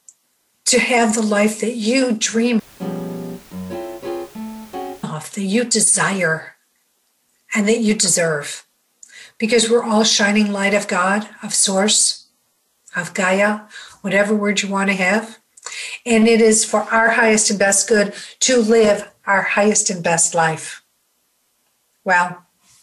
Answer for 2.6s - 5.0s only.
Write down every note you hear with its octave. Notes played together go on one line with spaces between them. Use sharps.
B2 F3 G3 G#3 B3 C#4
F#2
C4 E4 F4 A4 C#5
C4 F4 G#4 A4 B4 C#5
A3
C4 C#4 F#4 G#4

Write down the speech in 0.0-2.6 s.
to have the life that you dream